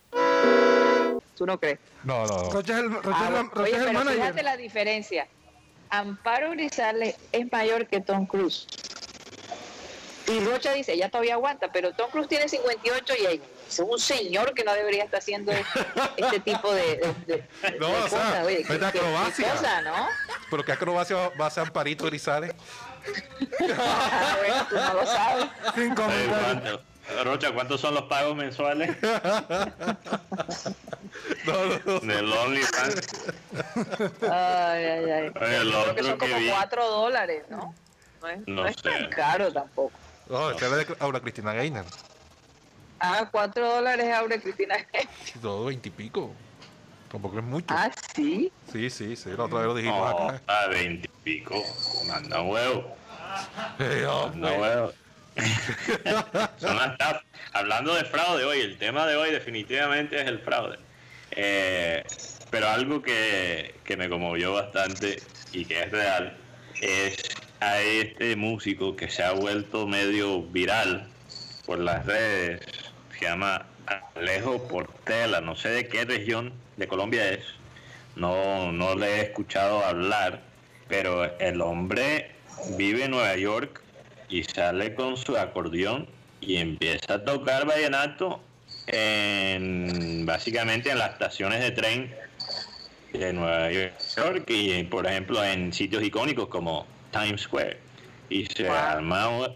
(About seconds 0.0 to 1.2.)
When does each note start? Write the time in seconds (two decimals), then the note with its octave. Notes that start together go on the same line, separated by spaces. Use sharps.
0.15 C#4 E4 B4
0.41 B3 G4 A#4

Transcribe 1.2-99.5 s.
tú no crees. No, no, no. Rocha es el, Rocha Ah, es la- bueno, Rocha oye, es el pero manager. fíjate la diferencia. Amparo Grisales es mayor que Tom Cruise. Y Rocha dice, ella todavía aguanta, pero Tom Cruise tiene 58 y ella es un señor que no debería estar haciendo este tipo de, de- de- No, de o sea, cosas. Oye, es de qué- qué acrobacia. cosa, ¿no? Pero qué acrobacia va- a hacer Amparito Grisales. Ah, bueno, tú no lo sabes. Sin Oye, comentario. ¿cuánto- Rocha, ¿cuántos son los pagos mensuales No, no, no. del OnlyFans? Ay, ay, ay. Oye, lo Creo que son que como vi- 4 dólares, ¿no? No es, No no es tan caro tampoco. No, esta es de Aura Cristina Gainer. Ah, 4 dólares, Aure Cristina. Todo veintipico. Tampoco es mucho. ah, sí. Sí, sí, sí. La otra vez lo dijimos No, acá. a 20 y pico. Manda huevo. Eh, oh, Manda huevo. Son las Hablando de fraude hoy, el tema de hoy definitivamente es el fraude. Eh, pero algo que, que me conmovió bastante y que es real es a este músico que se ha vuelto medio viral por las redes. Se llama Alejo Portela, no sé de qué región de Colombia es. No, no le he escuchado hablar, pero el hombre vive en Nueva York y sale con su acordeón y empieza a tocar vallenato en básicamente en las estaciones de tren de Nueva York y por ejemplo en sitios icónicos como Times Square y se Wow. arma